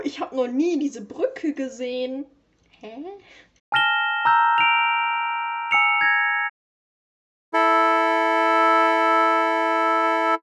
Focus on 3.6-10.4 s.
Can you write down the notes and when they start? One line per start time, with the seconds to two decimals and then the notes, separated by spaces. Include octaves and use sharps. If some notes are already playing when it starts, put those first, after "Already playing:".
3.72 G#5 A5 F6 A#6 E7 G7
4.25 A#5 E6 G6
4.58 D7 F7
5.71 G#5 E6 C#7 F7
6.01 G#6 A#6
7.54 E4 A4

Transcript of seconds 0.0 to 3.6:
Ich habe noch nie diese Brücke gesehen. Hä?